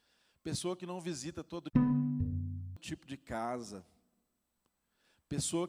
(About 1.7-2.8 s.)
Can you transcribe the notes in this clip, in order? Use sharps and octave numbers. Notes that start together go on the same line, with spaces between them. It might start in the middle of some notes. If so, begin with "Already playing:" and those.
D3 B3
F#2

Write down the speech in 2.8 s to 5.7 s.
tipo de casa, pessoa